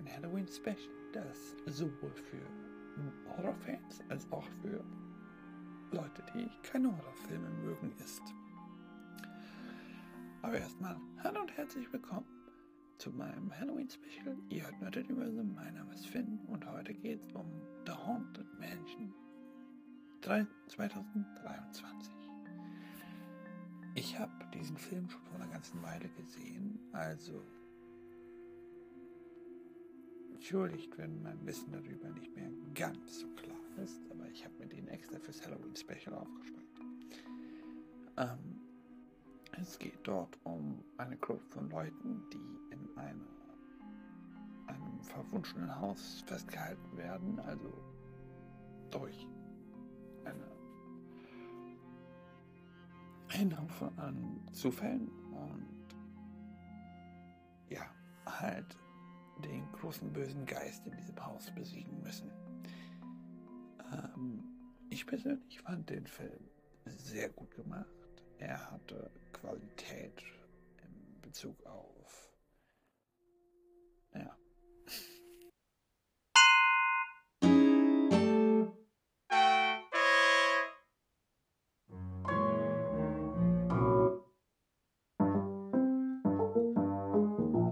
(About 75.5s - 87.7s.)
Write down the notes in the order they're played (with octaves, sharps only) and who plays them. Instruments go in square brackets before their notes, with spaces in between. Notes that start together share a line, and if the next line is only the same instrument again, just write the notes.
[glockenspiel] A#5 C6 F#6 C7 D#7 F7
[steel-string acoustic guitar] C#4 D#4 E4 G#4
G3 A3 A4 A5
[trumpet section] A3 F#4 G5
E4 C5 C#5 D#5
[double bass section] F#2
[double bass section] A#2 E3 G#3 [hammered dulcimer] C#5 C6
[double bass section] D2 D#3
A#1 F3
[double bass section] C2 A#2 [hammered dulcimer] F#2 E3
[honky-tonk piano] G2
G3
C4
G2
A4
A#3
G2
G#3
D#2
A#1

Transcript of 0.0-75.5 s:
ein Halloween-Special, das sowohl für Horrorfans als auch für Leute, die keine Horrorfilme mögen, ist. Aber erstmal hallo und herzlich willkommen zu meinem Halloween-Special. Ihr hört Nerded Universum, mein Name ist Finn und heute geht es um The Haunted Mansion 2023. Ich habe diesen Film schon vor einer ganzen Weile gesehen, also entschuldigt, wenn mein Wissen darüber nicht mehr ganz so klar ist, aber ich habe mir den extra fürs Halloween Special aufgespart. Ähm, es geht dort um eine Gruppe von Leuten, die in einer, einem verwunschenen Haus festgehalten werden, also durch eine Hindernung an Zufällen und ja, halt den großen bösen Geist in diesem Haus besiegen müssen. Ähm, ich persönlich fand den Film sehr gut gemacht. Er hatte Qualität in Bezug auf ja,